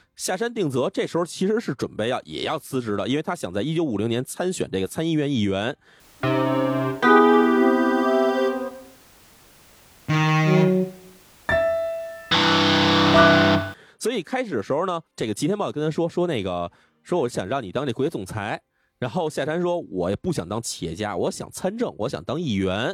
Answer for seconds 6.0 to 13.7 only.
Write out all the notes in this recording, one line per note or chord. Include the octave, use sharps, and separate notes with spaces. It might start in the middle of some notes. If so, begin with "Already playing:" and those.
C3 C#4 D#4
B3 E4 G4 G#4
C4
E5
C5
D#3
F#3
E5 A6
G2 E3
E5 D6 F#6